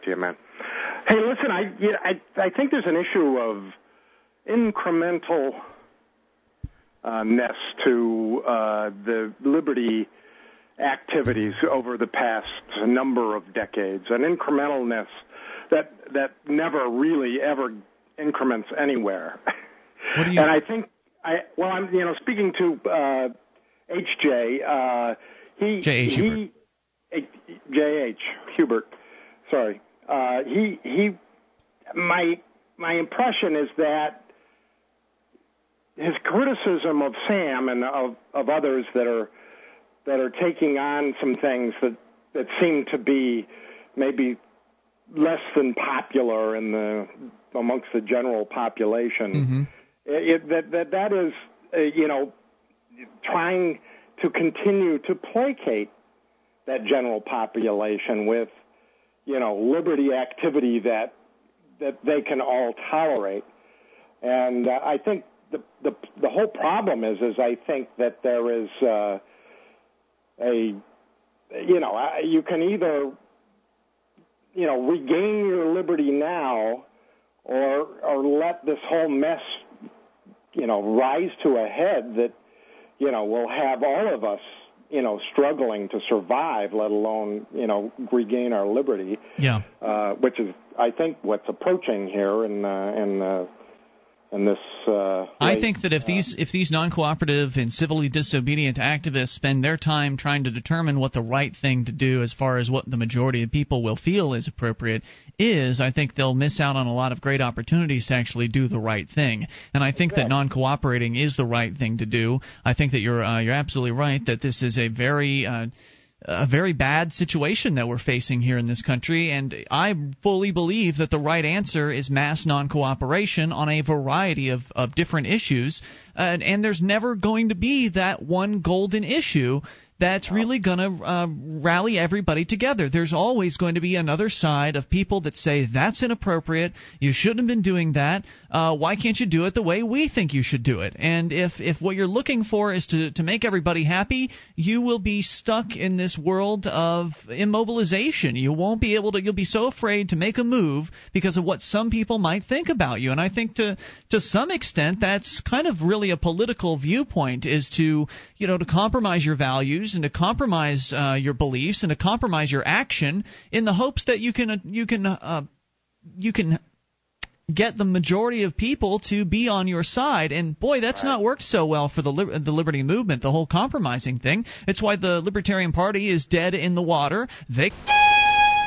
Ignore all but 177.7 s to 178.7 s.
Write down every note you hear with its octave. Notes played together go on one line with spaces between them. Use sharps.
G#5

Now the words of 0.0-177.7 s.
to you, man. Hey, listen, I yeah, I I think there's an issue of incremental uh, ness to uh, the liberty activities over the past number of decades, an incrementalness that that never really ever increments anywhere. What do you? And I think I well, I'm you know speaking to uh, HJ. Uh, he J.H. he J.H. Huebert. Sorry. Uh, he he. My my impression is that his criticism of Sam and of of others that are that are taking on some things that that seem to be maybe less than popular in the amongst the general population Mhm. it, that that that is uh, you know trying to continue to placate that general population with you know liberty activity that that they can all tolerate. And uh, I think the the the whole problem is is I think that there is uh, a you know you can either you know regain your liberty now or or let this whole mess you know rise to a head that you know will have all of us you know struggling to survive let alone you know regain our liberty Yeah. uh, which is I think what's approaching here in uh, in uh, in this uh, I think that if these if these non-cooperative and civilly disobedient activists spend their time trying to determine what the right thing to do as far as what the majority of people will feel is appropriate is, I think they'll miss out on a lot of great opportunities to actually do the right thing. And I think that non-cooperating is the right thing to do. I think that you're uh, you're absolutely right that this is a very uh, a very bad situation that we're facing here in this country, and I fully believe that the right answer is mass non cooperation on a variety of, of different issues. Uh, and, and there's never going to be that one golden issue that's really going to uh, rally everybody together. There's always going to be another side of people that say that's inappropriate. You shouldn't have been doing that. Uh, why can't you do it the way we think you should do it? And if if what you're looking for is to to make everybody happy, you will be stuck in this world of immobilization. You won't be able to. You'll be so afraid to make a move because of what some people might think about you. And I think to to some extent that's kind of really a political viewpoint is to you know to compromise your values and to compromise uh, your beliefs and to compromise your action in the hopes that you can uh, you can uh, you can get the majority of people to be on your side. And boy, that's right. not worked so well for the the liberty movement. The whole compromising thing. It's why the Libertarian Party is dead in the water. They